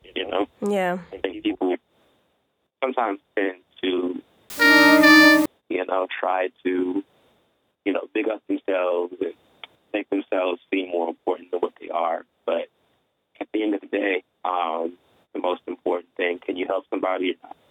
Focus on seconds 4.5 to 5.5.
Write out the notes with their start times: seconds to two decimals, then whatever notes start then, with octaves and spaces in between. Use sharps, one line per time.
4.60 D4 D#4 A#4
5.02 D5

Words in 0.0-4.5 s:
You know. Yeah. I think people sometimes tend to